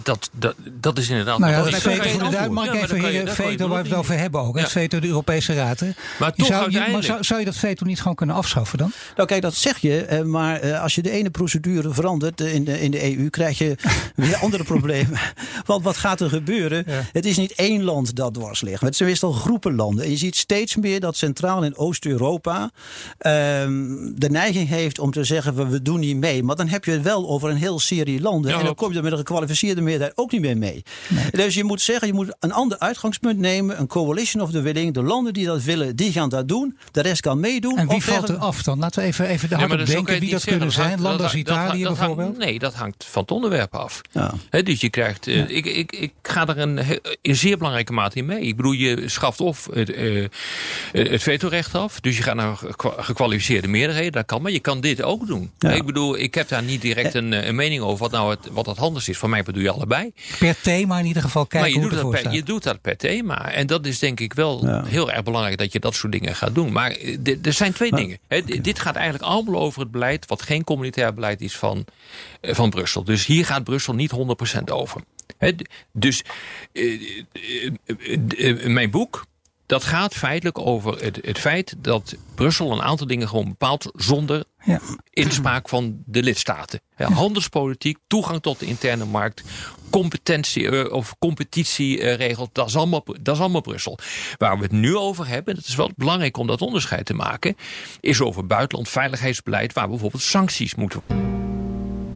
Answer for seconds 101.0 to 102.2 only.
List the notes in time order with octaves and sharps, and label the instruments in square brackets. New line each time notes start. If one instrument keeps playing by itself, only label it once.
[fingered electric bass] B1 A#2 G3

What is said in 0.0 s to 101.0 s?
dat, dat, dat is inderdaad. Nou ja, dat veto de Mag ik even hier veto waar we het over hebben ook. Het veto de Europese Raad. Maar, toch zou, je, maar zou, zou, je dat veto niet gewoon kunnen afschaffen dan? Nou kijk, dat zeg je. Eh, maar eh, als je de ene procedure verandert in de, in de EU, krijg je weer andere problemen. Want wat gaat er gebeuren? Het is niet één land dat dwars ligt. Het zijn meestal groepen landen. En je ziet steeds meer dat Centraal- en Oost-Europa ehm, de neiging heeft om te zeggen: we doen niet mee. Maar dan heb je het wel over een heel serie landen. en dan kom je er met een gekwalificeerde meerderheid ook niet meer mee. Dus je moet zeggen: je moet een ander uitgangspunt nemen. Een coalition of the willing. De landen die dat willen, die gaan dat doen. De rest kan meedoen. En wie valt er af dan? Laten we even, even de hard denken wie dat kunnen zijn. Landen als Italië dat, bijvoorbeeld? nee, dat hangt van het onderwerp af. Ja. dus je krijgt, uh, ik, ik, ik ga er een, in zeer belangrijke mate in mee. Ik bedoel, je schaft of het, uh, het vetorecht af. Dus je gaat naar gekwalificeerde meerderheden. Dat kan, maar je kan dit ook doen. Ja. Ik bedoel, ik heb daar niet direct een, een mening over wat nou het, wat het anders is. Voor mij bedoel je allebei. Per thema in ieder geval kijken maar je doet dat per, Je doet dat per thema. En dat is denk ik wel heel erg belangrijk dat je dat soort dingen gaat doen. Maar er zijn twee dingen. He, Dit gaat eigenlijk allemaal over het beleid wat geen communitair beleid is van, eh, van Brussel. Dus hier gaat Brussel niet 100% over. dus uh, uh, mijn boek, dat gaat feitelijk over het, het, feit dat Brussel een aantal dingen gewoon bepaalt zonder ja. inspraak van de lidstaten. Ja, handelspolitiek, toegang tot de interne markt, competentie uh, of competitieregels, dat, is allemaal, dat is allemaal Brussel. Waar we het nu over hebben, dat is wel belangrijk om dat onderscheid te maken, is over buitenland veiligheidsbeleid waar bijvoorbeeld sancties moeten